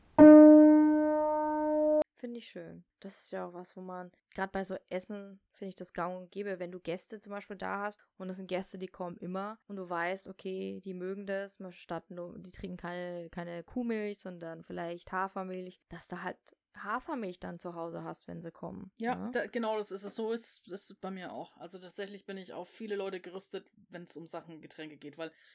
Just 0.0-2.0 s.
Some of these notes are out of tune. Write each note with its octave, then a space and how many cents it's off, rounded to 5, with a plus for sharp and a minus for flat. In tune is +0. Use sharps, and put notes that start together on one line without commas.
D#4 -40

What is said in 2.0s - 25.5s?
Finde ich schön. Das ist ja auch was, wo man, gerade bei so Essen, finde ich das gang und gäbe, wenn du Gäste zum Beispiel da hast und das sind Gäste, die kommen immer und du weißt, okay, die mögen das, statt nur, die trinken keine, keine Kuhmilch, sondern vielleicht Hafermilch, dass du halt Hafermilch dann zu Hause hast, wenn sie kommen. Ja, ne? da, genau, das ist es. So ist es bei mir auch. Also tatsächlich bin ich auf viele Leute gerüstet, wenn es um Sachen Getränke geht, weil